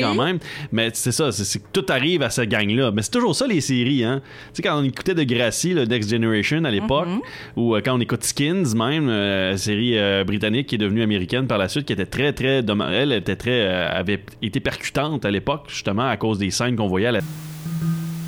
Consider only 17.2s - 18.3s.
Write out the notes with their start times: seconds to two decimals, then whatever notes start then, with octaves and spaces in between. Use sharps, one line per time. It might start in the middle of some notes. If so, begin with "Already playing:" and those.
Already playing: D#3
17.66 E3
17.82 E3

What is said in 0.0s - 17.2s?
quand même. Mais c'est ça, c'est- que tout arrive à cette gang-là. Mais c'est toujours ça, les séries, hein. Tu sais, quand on écoutait de Gracie, le Next Generation à l'époque, ou euh, quand on écoute Skins, même, euh, série euh, britannique qui est devenue américaine par la suite, qui était très, très. Elle était très. euh, avait été percutante à l'époque, justement, à cause des scènes qu'on voyait à la,